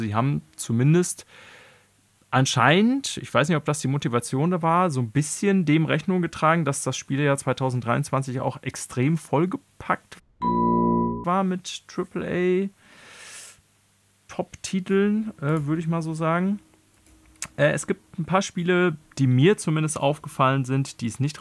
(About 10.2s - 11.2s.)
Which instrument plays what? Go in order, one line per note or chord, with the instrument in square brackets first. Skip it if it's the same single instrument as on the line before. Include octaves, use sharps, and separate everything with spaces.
[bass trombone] A#1 [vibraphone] B5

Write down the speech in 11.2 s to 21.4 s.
war mit AAA Top-Titeln, äh, würde ich mal so sagen. Äh, es gibt ein paar Spiele, die mir zumindest aufgefallen sind, die es nicht